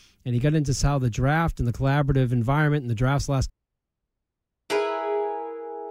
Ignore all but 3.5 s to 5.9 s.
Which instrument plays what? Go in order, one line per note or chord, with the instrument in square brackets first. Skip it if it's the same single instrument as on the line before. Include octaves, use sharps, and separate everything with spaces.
[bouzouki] E4 G#4 A#4 B4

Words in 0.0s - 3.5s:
And he got into how the draft and the collaborative environment in the drafts last